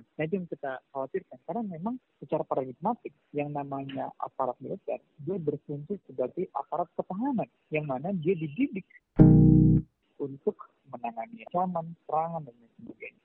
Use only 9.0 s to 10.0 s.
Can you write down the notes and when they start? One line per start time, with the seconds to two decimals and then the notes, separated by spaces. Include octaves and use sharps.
9.19 B1 D#3 G#3